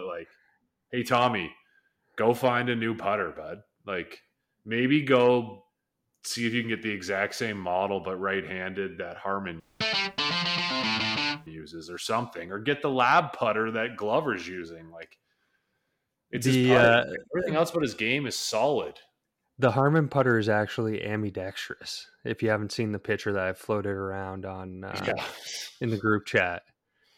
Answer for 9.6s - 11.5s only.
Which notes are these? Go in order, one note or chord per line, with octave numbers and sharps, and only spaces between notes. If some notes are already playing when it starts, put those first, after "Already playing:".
A3
G3
D3
F3
F3
F3
C3
A2
A2
D3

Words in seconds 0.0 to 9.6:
like, hey Tommy, go find a new putter, bud. Like maybe go see if you can get the exact same model but right-handed that Harman